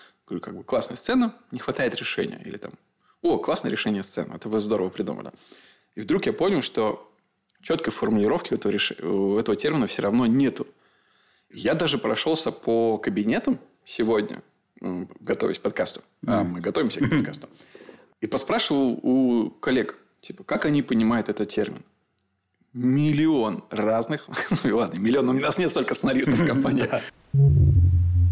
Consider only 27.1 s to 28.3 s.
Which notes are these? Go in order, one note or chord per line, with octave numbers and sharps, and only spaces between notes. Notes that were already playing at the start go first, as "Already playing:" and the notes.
C#3
E2
G2
F2
F2